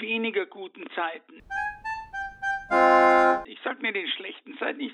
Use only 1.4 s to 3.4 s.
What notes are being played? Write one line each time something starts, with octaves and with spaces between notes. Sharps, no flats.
G5
G#5
A5
G5
G5
G#3 C4 F4 F5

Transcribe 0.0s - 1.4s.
weniger guten Zeiten.